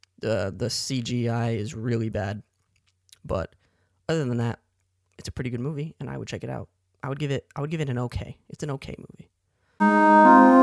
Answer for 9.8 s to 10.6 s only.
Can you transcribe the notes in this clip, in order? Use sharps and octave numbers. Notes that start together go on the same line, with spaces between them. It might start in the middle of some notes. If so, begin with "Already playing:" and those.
Already playing: G#3 D#4
C4 F4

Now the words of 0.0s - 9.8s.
uh, the CGI is really bad, but other than that, it's a pretty good movie, and I would check it out. I would give it I would give it an okay. It's an okay movie.